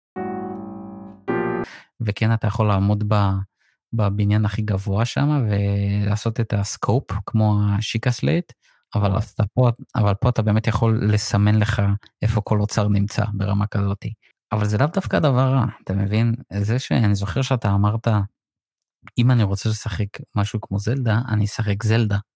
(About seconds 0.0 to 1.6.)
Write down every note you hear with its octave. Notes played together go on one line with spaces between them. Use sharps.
A1 G2 E3 F#4
B1 A#2 F3 G4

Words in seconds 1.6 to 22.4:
וכן אתה יכול לעמוד ב, בבניין הכי גבוה שם ולעשות את ה scope, כמו ה Sheikah Slate, אבל, אתה פה, אבל פה אתה באמת יכול לסמן לך איפה כל אוצר נמצא ברמה כזאת. אבל זה לאו דווקא דבר רע, אתה מבין? זה שאני זוכר שאתה אמרת, אם אני רוצה לשחק משהו כמו זלדה, אני אשחק זלדה.